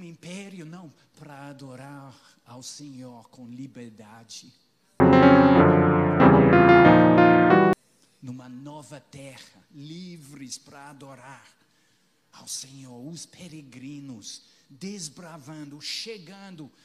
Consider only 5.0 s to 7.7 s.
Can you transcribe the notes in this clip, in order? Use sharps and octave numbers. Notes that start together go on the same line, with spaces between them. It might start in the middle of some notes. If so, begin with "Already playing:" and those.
Already playing: F2 C#3 F#3 C4
C4
C#4
F#2 D3 F3
E2 C#3 E3 G3 C4
F4
F4
A#2 F3 D#4
F4
E3 G3 F#4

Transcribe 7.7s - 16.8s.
Numa nova terra, livres para adorar ao Senhor, os peregrinos, desbravando, chegando